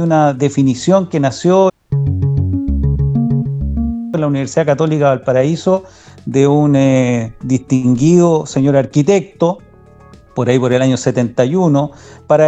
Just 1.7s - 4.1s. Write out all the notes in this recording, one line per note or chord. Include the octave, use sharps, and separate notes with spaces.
C#3
F#2
C#3
F#2
C#4
C#2
C#3
C#3
A#3
C#3
C#3
C#2
A#3